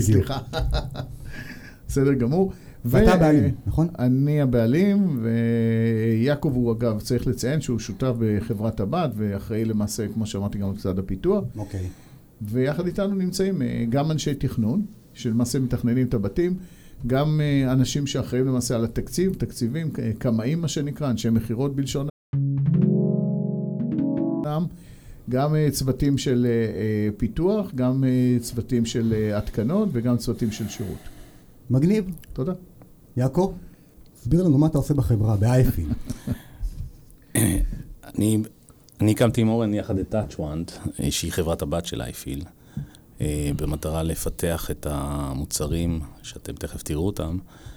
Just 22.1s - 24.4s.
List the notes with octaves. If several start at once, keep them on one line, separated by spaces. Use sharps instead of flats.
C#3
C#3
E3
F#3
G#3
A#3
D#4
C#4
E4